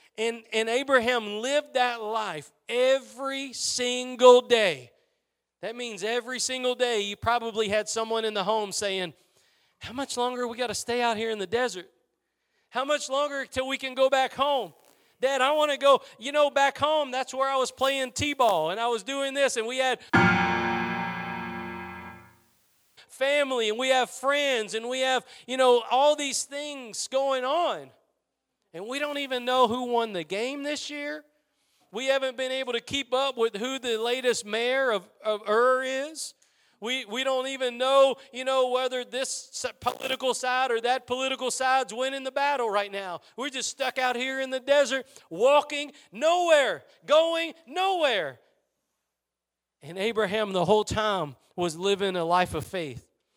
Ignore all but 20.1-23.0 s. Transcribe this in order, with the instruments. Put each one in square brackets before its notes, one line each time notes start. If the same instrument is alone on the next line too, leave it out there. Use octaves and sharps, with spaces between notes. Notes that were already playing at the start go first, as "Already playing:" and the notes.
[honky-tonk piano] F2 A#2 F#3 F6 C#7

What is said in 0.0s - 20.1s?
And, and Abraham lived that life every single day. That means every single day you probably had someone in the home saying, How much longer we got to stay out here in the desert? How much longer till we can go back home? Dad, I want to go, you know, back home. That's where I was playing T ball and I was doing this, and we had